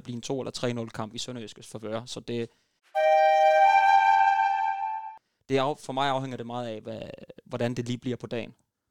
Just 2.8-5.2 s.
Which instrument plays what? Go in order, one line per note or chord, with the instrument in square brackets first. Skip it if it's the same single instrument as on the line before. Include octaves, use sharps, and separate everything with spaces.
[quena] D#5 [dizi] G5
[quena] A5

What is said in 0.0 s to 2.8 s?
at blive en 2 eller 3-0 kamp i Sønderjyskes favør. Så det,